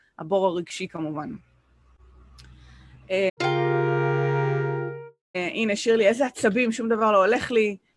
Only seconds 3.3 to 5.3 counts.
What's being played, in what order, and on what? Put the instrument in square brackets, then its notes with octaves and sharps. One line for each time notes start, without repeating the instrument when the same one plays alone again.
[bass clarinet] C#3 [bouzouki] F4 G5 [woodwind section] G4 A#4